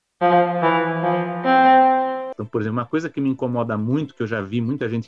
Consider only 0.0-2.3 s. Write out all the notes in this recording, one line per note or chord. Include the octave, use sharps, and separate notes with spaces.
F3
E3
F3
C4